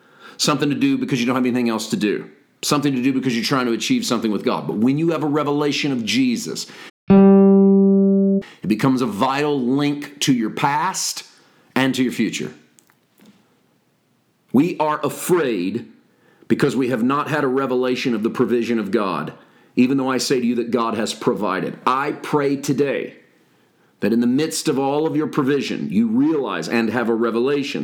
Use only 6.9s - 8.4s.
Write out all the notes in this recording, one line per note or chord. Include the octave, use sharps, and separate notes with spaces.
G3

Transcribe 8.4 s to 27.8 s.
it becomes a vital link to your past and to your future. We are afraid because we have not had a revelation of the provision of God, even though I say to you that God has provided. I pray today that in the midst of all of your provision, you realize and have a revelation